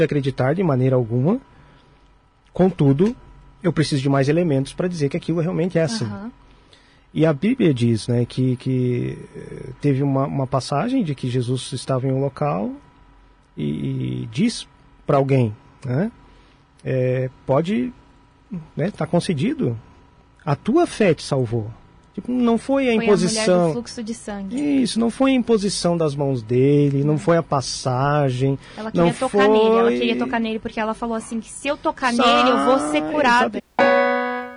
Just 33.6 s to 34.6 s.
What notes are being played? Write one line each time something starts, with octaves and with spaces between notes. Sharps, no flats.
B3 C#5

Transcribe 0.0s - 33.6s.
acreditar de maneira alguma. Contudo, eu preciso de mais elementos para dizer que aquilo realmente é assim. Aham. E a Bíblia diz né, que, que eh, teve uma, uma passagem de que Jesus estava em um local e, e diz para alguém, né, eh, pode estar tá concedido, a tua fé te salvou. Tipo, não foi a Foi a mulher imposição. do fluxo de sangue. Isso, não foi a imposição das mãos dele, não foi a passagem. Ela queria tocar nele, ela foi- queria tocar nele porque ela falou assim que se eu tocar Sa- nele eu vou ser curada.